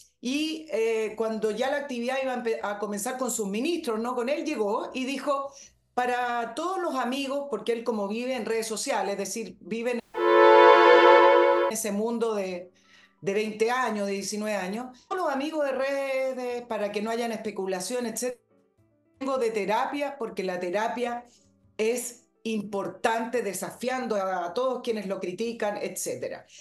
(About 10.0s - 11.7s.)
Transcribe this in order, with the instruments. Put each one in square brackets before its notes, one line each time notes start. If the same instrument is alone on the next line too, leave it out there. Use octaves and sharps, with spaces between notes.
[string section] F4 A4 B4 C#5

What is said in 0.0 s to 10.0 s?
y eh, cuando ya la actividad iba a, comenzar con sus ministros, ¿no? Con él llegó y dijo, para todos los amigos, porque él como vive en redes sociales, es decir, vive en